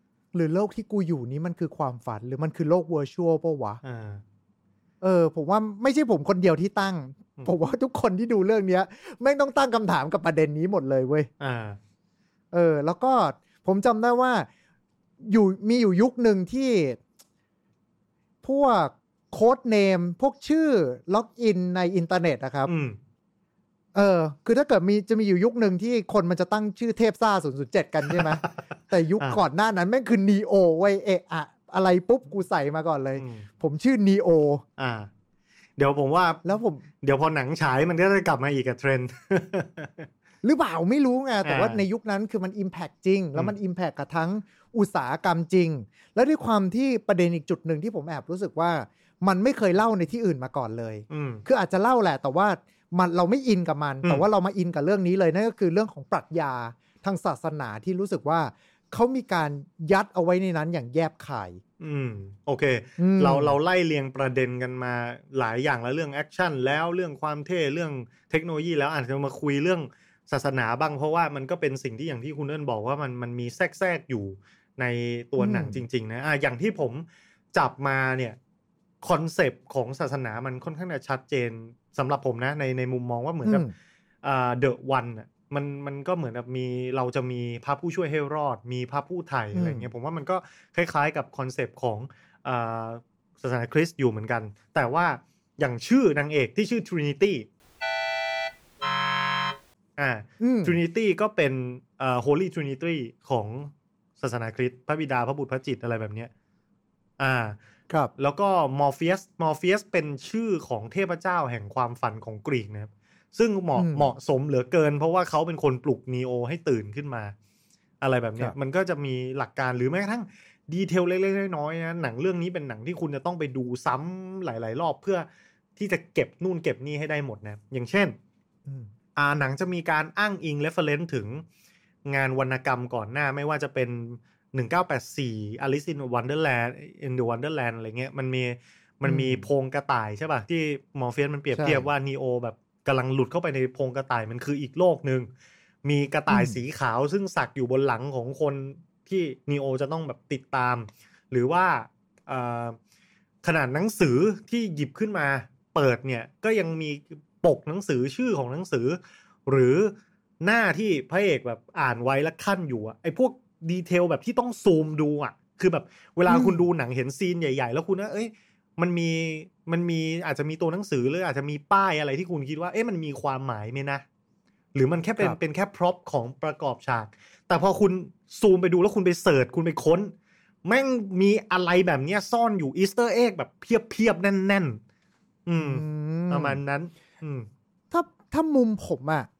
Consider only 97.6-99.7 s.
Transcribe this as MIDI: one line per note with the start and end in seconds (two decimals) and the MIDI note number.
97.81 98.47 76
97.81 98.47 79
97.81 98.47 81
97.81 98.47 90
98.81 99.50 49
98.81 99.50 54
98.81 99.50 84
98.81 99.50 88